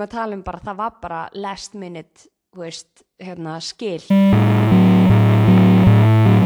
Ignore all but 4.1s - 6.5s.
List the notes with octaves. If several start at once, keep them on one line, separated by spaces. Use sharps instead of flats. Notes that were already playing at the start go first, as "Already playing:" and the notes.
Already playing: G3
A2
F#3
A2
F#3
A2
F#3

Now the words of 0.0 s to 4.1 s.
að tala um bara, það var bara last minute veist, hérna, skil